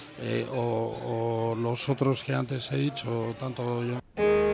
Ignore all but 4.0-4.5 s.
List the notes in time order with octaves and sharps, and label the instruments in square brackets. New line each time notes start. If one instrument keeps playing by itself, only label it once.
[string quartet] D#2 D#3 G#3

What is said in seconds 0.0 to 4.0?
eh, o, los otros que antes he dicho, tanto